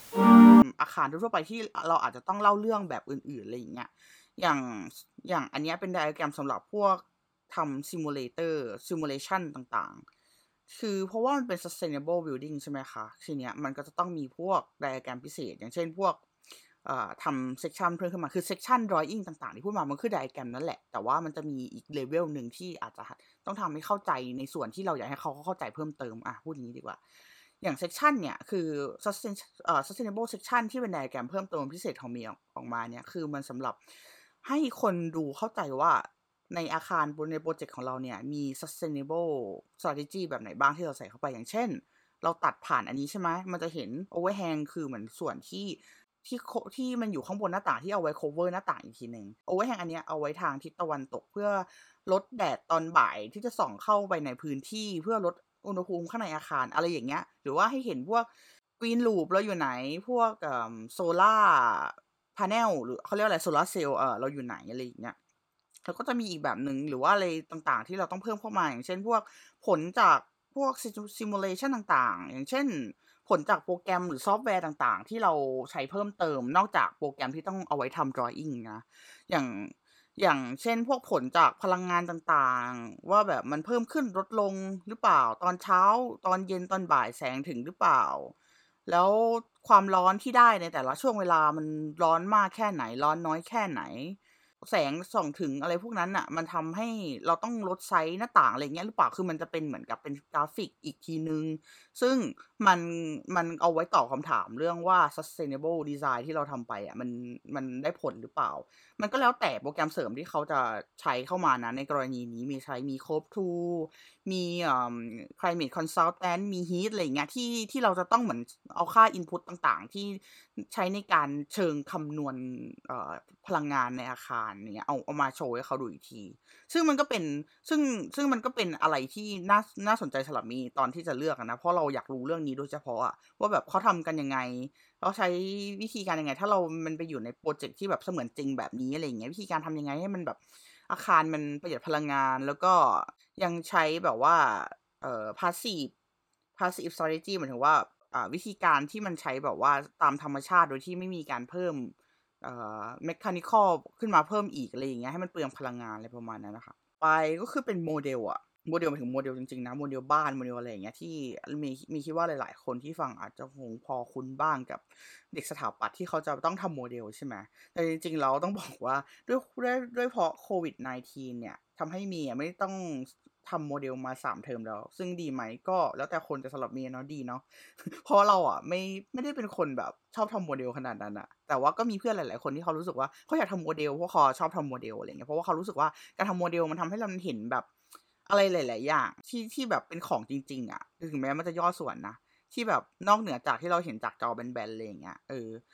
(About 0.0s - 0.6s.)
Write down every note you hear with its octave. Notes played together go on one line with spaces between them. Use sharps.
G3 A#3 D4 A#4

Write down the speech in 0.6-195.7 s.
อาคารทั่วไปที่เราอาจจะต้องเล่าเรื่องแบบอื่นๆอะไรอย่างเงี้ยอย่างอย่างอันนี้เป็นไดอะแกรมสำหรับพวก ทำ simulator simulation ต่างๆ คือเพราะว่ามันเป็น sustainable building ใช่ไหมคะ ทีเนี้ยมันก็จะต้องมีพวกไดอะแกรมพิเศษ อย่างเช่นพวก ทำ section เพิ่มขึ้นมาคือ section drawing ต่างๆ ที่พูดมามันคือไดอะแกรมนั่นแหละ แต่ว่ามันจะมีอีกเลเวลหนึ่งที่อาจจะ ต้องทำให้เข้าใจในส่วนที่เราอยากให้เขาเข้าใจเพิ่มเติมอะพูดอย่างนี้ดีกว่า อย่าง section เนี่ยคือ sustainable section ที่เป็นไดอะแกรมเพิ่มเติมพิเศษของมี ออกมาเนี่ยคือมันสำหรับให้คนดูเข้าใจว่า ในอาคารบนในโปรเจกต์ของเราเนี่ยมี sustainable strategy แบบไหนบ้างที่เราใส่เข้าไปอย่างเช่น เราตัดผ่านอันนี้ใช่ไหมมันจะเห็น overhang คือเหมือนส่วนที่ ที่ ที่มันอยู่ข้างบนหน้าต่างที่เอาไว้ cover หน้าต่างอีกทีหนึ่ง overhang อันนี้เอาไว้ทางทิศตะวันตกเพื่อ ลดแดดตอนบ่ายที่จะส่องเข้าไปในพื้นที่เพื่อลดอุณหภูมิข้างในอาคารอะไรอย่างเงี้ย หรือว่าให้เห็นพวก green roof เราอยู่ไหน พวก solar panel หรือเขาเรียกอะไรโซล่าเซลล์เออเราอยู่ไหนอะไรอย่างเงี้ย แล้วก็จะมีอีกแบบหนึ่งหรือว่าอะไรต่างๆ ที่เราต้องเพิ่มเข้ามาอย่างเช่นพวกผลจากพวก simulation ต่างๆ อย่างเช่น ผลจากโปรแกรมหรือซอฟต์แวร์ต่างๆ ที่เรา ใช้เพิ่มเติมนอกจากโปรแกรมที่ต้องเอาไว้ทำ drawing นะ อย่างอย่างเช่นพวกผลจากพลังงานต่างๆ ว่าแบบมันเพิ่มขึ้นลดลงหรือเปล่า ตอนเช้าตอนเย็นตอนบ่ายแสงถึงหรือเปล่าแล้วความร้อนที่ได้ในแต่ละช่วงเวลามันร้อนมากแค่ไหน ร้อนน้อยแค่ไหนแสงส่องถึงอะไรพวกนั้นอะมันทำให้เราต้องลดไซส์หน้าต่างอะไรเงี้ยหรือเปล่าคือมันจะเป็นเหมือนกับเป็นกราฟิกอีกทีหนึ่งซึ่งมัน มันเอาไว้ตอบคำถามเรื่องว่า sustainable design ที่เราทำไปอะมัน มันได้ผลหรือเปล่ามันก็แล้วแต่โปรแกรมเสริมที่เขาจะ ใช้เข้ามานะ ในกรณีนี้มีใช้มี Cove Tool มีอ่อ Climate Consultant มี Heat อะไรเงี้ยที่ที่เราจะต้องเหมือน เอาค่า input ต่างๆ ที่ ใช้ในการเชิงคำนวณเอ่อพลังงานในอาคารเงี้ยเอาเอามาโชว์ให้เขาดูอีกทีซึ่งมันก็เป็นซึ่งซึ่งมันก็เป็นอะไรที่น่าน่าสนใจสำหรับมีตอนที่จะเลือกนะเพราะเราอยากรู้เรื่องนี้โดยเฉพาะอะว่าแบบเขาทำกันยังไงเขาใช้วิธีการยังไง ถ้าเรามันไปอยู่ในพรเจกต์ที่แบบเสมือนจริงแบบนี้อะไรเงี้ยวิธีการทำยังไงให้มันแบบอาคารมันประหยัดพลังงาน แล้วก็ยังใช้แบบว่า เอ่อ passive passive strategy หมายถึงว่า อ่าวิธีการที่มันใช้แบบว่าตามธรรมชาติโดยที่ไม่มีการเพิ่ม เอ่อ mechanical ขึ้นมาเพิ่มอีกอะไรอย่างเงี้ยให้มันเปลืองพลังงานอะไรประมาณนั้นนะคะไป ก็คือเป็นโมเดลอะ โมเดลมาถึงโมเดลจริงๆนะโมเดลบ้านโมเดลอะไรอย่างเงี้ยที่มีมีคิดว่าหลาย ๆ คนที่ฟังอาจจะคงพอคุ้นบ้างกับเด็กสถาปัตย์ที่เขาจะต้องทำโมเดลใช่ไหมแต่จริงๆแล้วต้องบอกว่า ด้วยด้วยด้วยเพราะโควิด -19 เนี่ยทำให้มีไม่ต้อง ทำโมเดลมา3เทอมแล้ว ซึ่งดีไหมก็แล้วแต่คนแต่สำหรับมีเนาะดีเนาะ เพราะเราอะไม่ไม่ได้เป็นคนแบบชอบทำโมเดลขนาดนั้นน่ะแต่ว่าก็มีเพื่อนหลาย ๆ คนที่เขารู้สึกว่าเขาอยากทำโมเดลเพราะเขาชอบทำโมเดลอะไรเงี้ยเพราะว่าเขารู้สึกว่าการทำโมเดลมันทำให้เราเห็นแบบอะไรหลาย ๆ อย่างที่ที่แบบเป็นของจริง ๆอะถึงแม้มันจะย่อส่วนนะที่แบบนอกเหนือจากที่เราเห็นจากจอแบน ๆ อะไรอย่างเงี้ย เออ